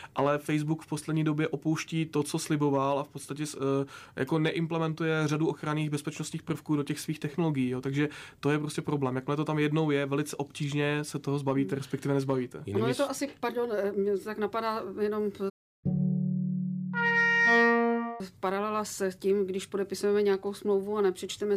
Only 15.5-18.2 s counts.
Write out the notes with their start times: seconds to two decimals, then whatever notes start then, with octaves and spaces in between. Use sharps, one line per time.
15.85 D3 F#3
16.95 A#4
17.46 A#3